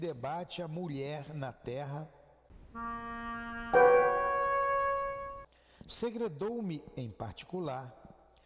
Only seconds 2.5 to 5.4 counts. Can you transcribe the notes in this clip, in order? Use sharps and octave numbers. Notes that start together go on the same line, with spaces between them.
A#3
B4 C#5 F#5 G5